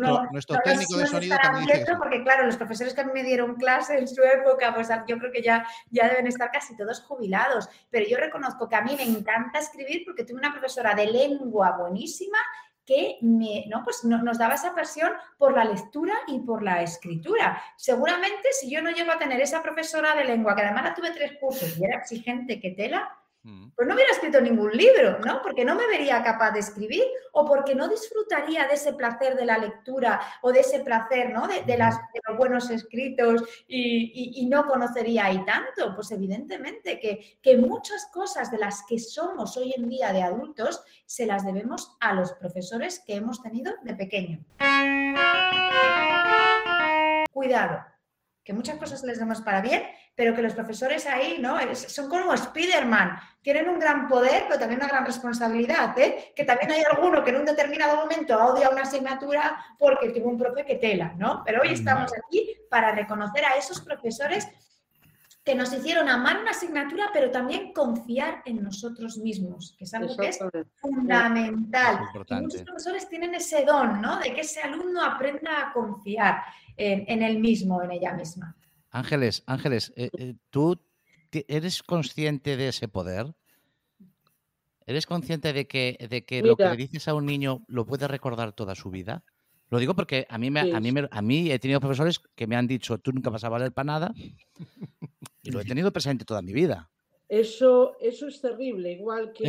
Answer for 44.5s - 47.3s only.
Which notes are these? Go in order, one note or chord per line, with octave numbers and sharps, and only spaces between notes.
C#4 C#5
F4 C#5
F#4
F#4
F#4 C5
F4
D#4
F4
F4 A4
F#4
F4
D#4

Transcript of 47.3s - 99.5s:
Cuidado, que muchas cosas les damos para bien, pero que los profesores ahí, ¿no? Son como Spiderman, tienen un gran poder, pero también una gran responsabilidad, ¿eh? Que también hay alguno que en un determinado momento odia una asignatura porque tuvo un profe que tela, ¿no? Pero hoy estamos aquí para reconocer a esos profesores que nos hicieron amar una asignatura, pero también confiar en nosotros mismos, que es algo que es fundamental. Es Y importante. muchos profesores tienen ese don, ¿no? De que ese alumno aprenda a confiar en, en él mismo, en ella misma. Ángeles, Ángeles, eh, eh, ¿tú eres consciente de ese poder? ¿Eres consciente de que, de que lo que le dices a un niño lo puede recordar toda su vida? Lo digo porque a mí, me, a, mí me- a mí he tenido profesores que me han dicho, tú nunca vas a valer para nada, y lo he tenido presente toda mi vida. Eso, eso es terrible, igual que.